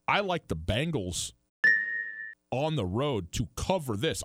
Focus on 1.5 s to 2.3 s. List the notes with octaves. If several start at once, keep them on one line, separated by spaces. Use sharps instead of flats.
A6 A#6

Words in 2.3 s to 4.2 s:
on the road to cover this.